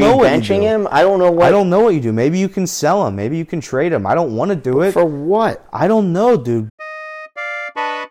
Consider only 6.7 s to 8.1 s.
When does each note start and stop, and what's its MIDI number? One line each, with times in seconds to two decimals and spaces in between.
6.80 7.25 75
7.37 7.68 74
7.37 7.68 77
7.76 8.04 62
7.76 8.04 71
7.76 8.04 75
7.76 8.04 81
7.76 8.04 83
7.76 8.04 85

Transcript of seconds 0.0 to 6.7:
Are know you what you benching do. him. I don't know what. I don't know what you do. Maybe you can sell him. Maybe you can trade him. I don't want to do it. for what. I don't know, dude,